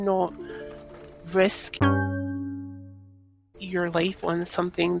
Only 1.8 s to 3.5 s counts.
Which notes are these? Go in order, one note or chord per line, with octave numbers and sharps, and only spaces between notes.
G2 C#4 G6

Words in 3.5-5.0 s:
your life on something